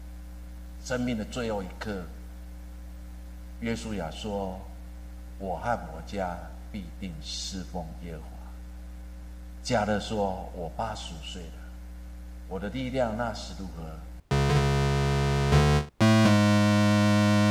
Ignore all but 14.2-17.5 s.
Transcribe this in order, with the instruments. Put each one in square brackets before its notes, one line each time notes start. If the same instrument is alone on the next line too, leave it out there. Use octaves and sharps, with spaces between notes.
[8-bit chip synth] C#2 C#3
D3
C#2 C#3
D2 D3
A2 A3
G#2 G#3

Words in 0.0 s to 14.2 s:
生命的最后一刻，约书亚说：“我和我家必定侍奉耶和华。”加勒说：“我八十岁了，我的力量那时如何，